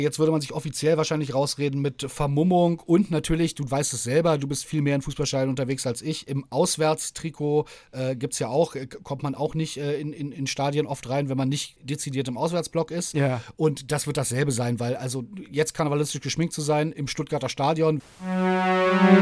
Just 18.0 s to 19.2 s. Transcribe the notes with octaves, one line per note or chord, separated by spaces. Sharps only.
F#3
G3